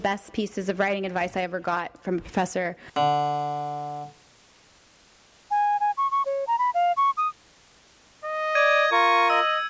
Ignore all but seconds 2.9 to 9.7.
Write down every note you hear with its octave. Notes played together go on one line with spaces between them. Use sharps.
D3
G#5
G#5
C#6
C#6
C#5
A#5
B5
F5
C#6
D#6
D#5
D5 G#6 D#7
F4 A#4 C#6
D#5 E6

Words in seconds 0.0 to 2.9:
best pieces of writing advice I ever got from a professor,